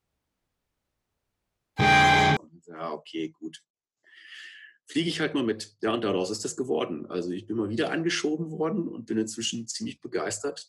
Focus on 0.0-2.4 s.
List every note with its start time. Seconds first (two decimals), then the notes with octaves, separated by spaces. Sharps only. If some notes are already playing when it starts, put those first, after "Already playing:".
1.80 D3 G#3 G#4 G5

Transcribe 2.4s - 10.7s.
Und ja, okay, gut. Fliege ich halt mal mit. Ja, und daraus ist das geworden. Also ich bin mal wieder angeschoben worden und bin inzwischen ziemlich begeistert.